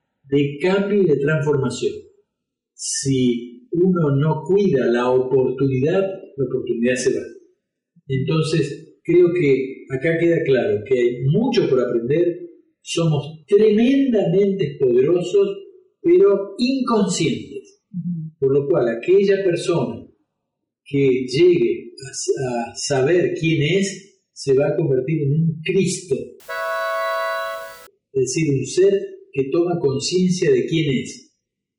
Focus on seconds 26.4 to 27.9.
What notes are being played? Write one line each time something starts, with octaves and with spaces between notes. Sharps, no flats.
B4 C#5 E5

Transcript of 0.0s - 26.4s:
de cambio y de transformación. Si uno no cuida la oportunidad, la oportunidad se va. Entonces, creo que acá queda claro que hay mucho por aprender, somos tremendamente poderosos, pero inconscientes. Por lo cual, aquella persona que llegue a, saber quién es, se va a convertir en un Cristo,